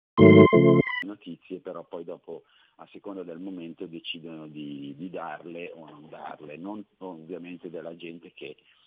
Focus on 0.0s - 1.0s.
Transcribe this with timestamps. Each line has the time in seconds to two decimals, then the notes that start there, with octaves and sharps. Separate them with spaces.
0.18 G#2 D#3 F#3 A3 C6
0.53 C#3 F3 A3
0.87 B5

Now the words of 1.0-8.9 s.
notizie, però poi dopo a seconda del momento decidono di, di darle o non darle, non ovviamente della gente che